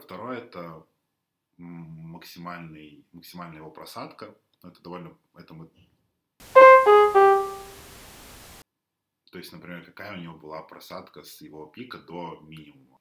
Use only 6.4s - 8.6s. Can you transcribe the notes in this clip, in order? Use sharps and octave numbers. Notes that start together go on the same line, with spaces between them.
C5
G#4
G4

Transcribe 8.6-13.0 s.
то есть, например, какая у него была просадка с его пика до минимума.